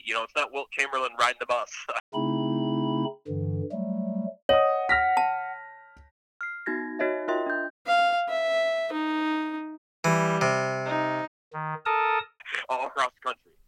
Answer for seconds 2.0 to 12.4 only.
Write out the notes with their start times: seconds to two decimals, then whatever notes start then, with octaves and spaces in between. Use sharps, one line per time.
2.14 C#3 A3 C4 D#4 E4 B5
3.28 G2 D3 E3
3.72 F#3 G3 A3
4.49 C#5 D#5 F#5 D#6
4.89 F6 A#6 B6
5.17 A5
6.41 F6 C7
6.66 B3 D#4 F#4 G#6 A#6
6.99 D#4 F#4 C#5 D#5 E5
7.28 F4 A#4 D#5 E5 G5 C6
7.46 D4 G6
7.87 F5
8.29 E5
8.92 D#4
10.04 E3 G3
10.41 C3
10.85 D#4
11.53 D#3
11.86 A4 A#4 A5 D#6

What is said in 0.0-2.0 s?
You know, it's not Wilt Chamberlain riding the bus